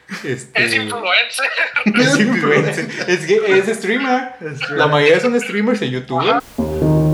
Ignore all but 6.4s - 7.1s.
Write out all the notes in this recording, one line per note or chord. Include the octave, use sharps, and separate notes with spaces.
D#2
D#3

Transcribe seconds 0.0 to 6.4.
Este, Es influencer. Es influencer. Es, que es streamer. La mayoría son streamers en YouTube, Ajá.